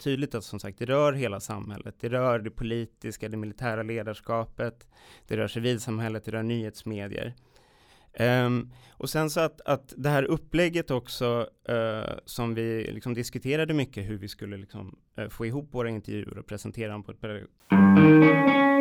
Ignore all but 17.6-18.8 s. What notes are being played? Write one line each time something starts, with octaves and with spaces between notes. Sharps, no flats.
G2
D#3
C#4
C#4